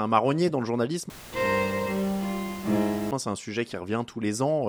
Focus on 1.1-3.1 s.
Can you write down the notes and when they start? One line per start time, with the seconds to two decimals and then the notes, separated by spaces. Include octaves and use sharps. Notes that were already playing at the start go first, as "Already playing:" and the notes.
1.33 G2 A#4 C5
1.86 G3
2.20 F4
2.63 G#2 E4